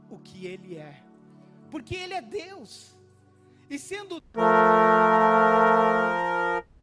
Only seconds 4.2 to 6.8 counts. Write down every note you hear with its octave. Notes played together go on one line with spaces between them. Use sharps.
F3 A3 A#4